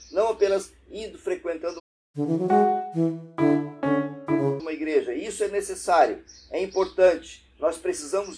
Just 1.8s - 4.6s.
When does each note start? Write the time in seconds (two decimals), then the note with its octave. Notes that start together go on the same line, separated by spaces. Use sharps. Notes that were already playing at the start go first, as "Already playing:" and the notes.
2.16 D3
2.27 E3
2.38 F#3
2.49 G#3 F#4
2.94 E3
3.38 D3 E4
3.83 D3 C#4
4.28 D3 E4
4.38 C#3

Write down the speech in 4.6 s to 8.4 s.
uma igreja. Isso é necessário, é importante, nós precisamos